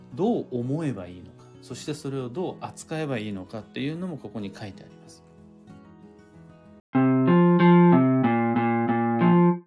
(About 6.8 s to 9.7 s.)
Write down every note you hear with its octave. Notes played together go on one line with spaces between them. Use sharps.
C3
F3
F3
C3
A#2
A#2
A#2
F3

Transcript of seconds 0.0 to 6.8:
どう思えばいいのかそしてそれをどう扱えばいいのかっていうのもここに書いてあります。